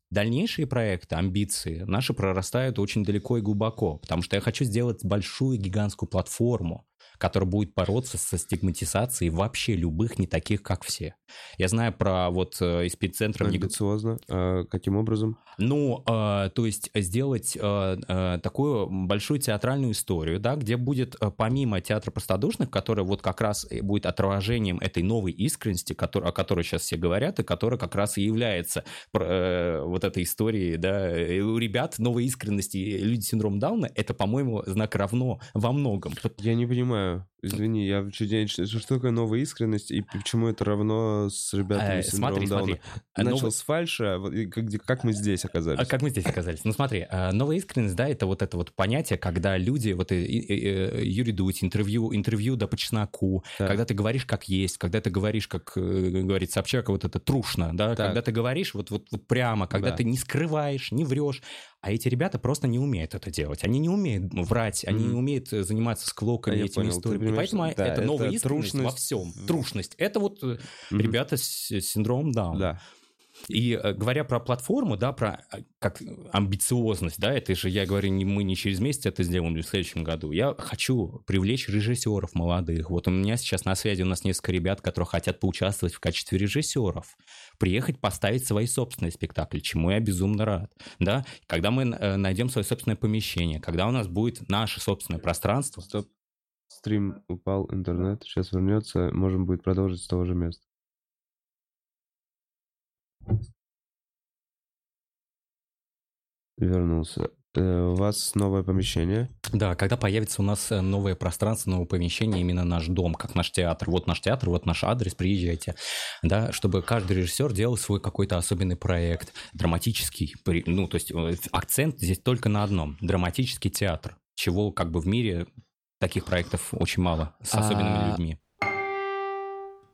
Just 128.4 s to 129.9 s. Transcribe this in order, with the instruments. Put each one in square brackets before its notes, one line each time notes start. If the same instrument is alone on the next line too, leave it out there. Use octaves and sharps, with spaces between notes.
[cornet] G4 [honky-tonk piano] C7